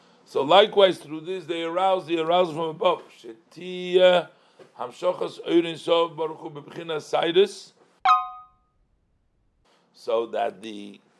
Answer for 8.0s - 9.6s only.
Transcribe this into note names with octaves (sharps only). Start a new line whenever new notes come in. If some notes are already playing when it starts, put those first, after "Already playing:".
F#5 C6 D#6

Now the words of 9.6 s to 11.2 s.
so that the